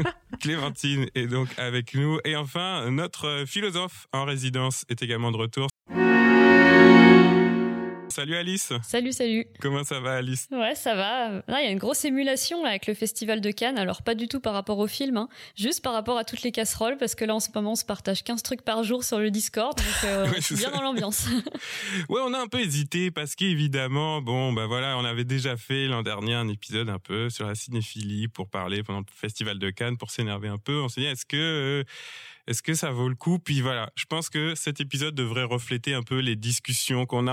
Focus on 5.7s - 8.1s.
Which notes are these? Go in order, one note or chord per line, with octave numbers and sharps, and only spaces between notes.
F3 A#3 C#4 F#4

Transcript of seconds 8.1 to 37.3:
Salut Alice. Salut, salut. Comment ça va Alice? Ouais, ça va. Là, il y a une grosse émulation là, avec le Festival de Cannes. Alors, pas du tout par rapport au film, hein. juste par rapport à toutes les casseroles, parce que là, en ce moment, on se partage 15 trucs par jour sur le Discord. Donc, euh, Oui, bien ça. dans l'ambiance. Ouais, on a un peu hésité parce qu'évidemment, bon, bah voilà, on avait déjà fait l'an dernier un épisode un peu sur la cinéphilie pour parler pendant le festival de Cannes pour s'énerver un peu. On s'est dit est-ce que euh, est-ce que ça vaut le coup? Puis voilà, je pense que cet épisode devrait refléter un peu les discussions qu'on a